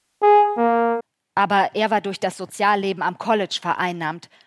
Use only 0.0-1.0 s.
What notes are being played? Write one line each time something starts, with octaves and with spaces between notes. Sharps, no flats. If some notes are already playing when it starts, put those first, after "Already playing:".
G#4
A#3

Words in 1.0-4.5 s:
Aber er war durch das Sozialleben am College vereinnahmt